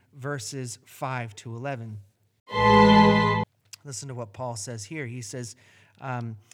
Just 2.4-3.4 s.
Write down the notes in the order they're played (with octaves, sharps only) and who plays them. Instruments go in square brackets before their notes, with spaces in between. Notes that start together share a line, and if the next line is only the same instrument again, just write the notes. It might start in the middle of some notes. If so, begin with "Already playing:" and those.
[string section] A1 G#3 B4 A5 C6 B6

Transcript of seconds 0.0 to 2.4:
verses 5 to 11.